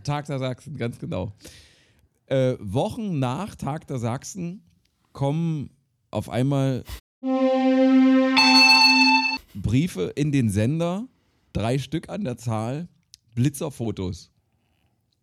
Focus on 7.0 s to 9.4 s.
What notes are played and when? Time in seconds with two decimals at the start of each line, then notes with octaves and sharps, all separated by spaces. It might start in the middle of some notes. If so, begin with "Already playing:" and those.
7.22 C4
8.38 A5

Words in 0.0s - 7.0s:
Tag der Sachsen, ganz genau. Äh, Wochen nach Tag der Sachsen kommen auf einmal